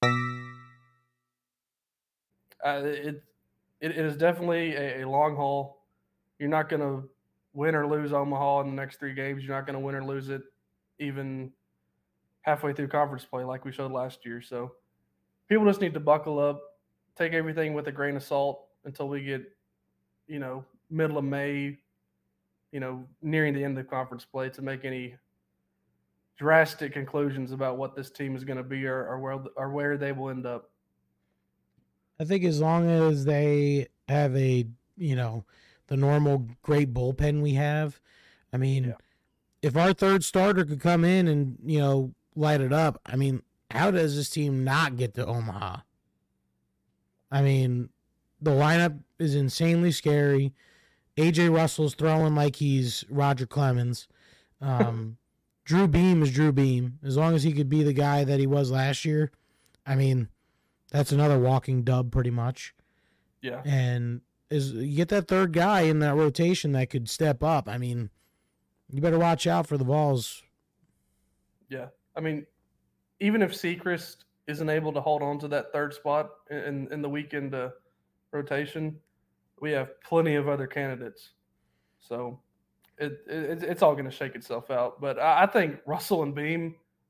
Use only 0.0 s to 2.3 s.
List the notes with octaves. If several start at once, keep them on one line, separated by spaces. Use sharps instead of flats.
B2 D6 E6 A#6 B6